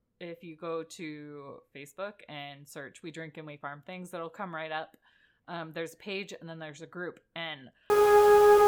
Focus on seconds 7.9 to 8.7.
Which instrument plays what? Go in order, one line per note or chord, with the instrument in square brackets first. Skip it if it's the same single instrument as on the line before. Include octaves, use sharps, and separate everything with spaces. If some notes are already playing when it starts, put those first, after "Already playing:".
Already playing: [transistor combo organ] G#4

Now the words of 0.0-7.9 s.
If you go to Facebook and search We Drink and We Farm Things, it'll come right up. Um, there's a page and then there's a group. And